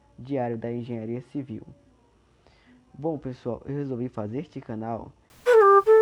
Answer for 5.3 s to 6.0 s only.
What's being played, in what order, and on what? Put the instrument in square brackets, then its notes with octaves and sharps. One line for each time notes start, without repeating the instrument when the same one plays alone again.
[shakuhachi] B4
A4
G4
A4